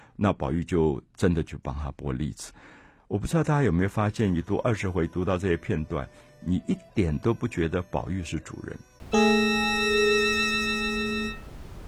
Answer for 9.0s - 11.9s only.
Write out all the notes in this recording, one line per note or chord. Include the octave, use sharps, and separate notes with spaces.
A3 G#4 E6 A#6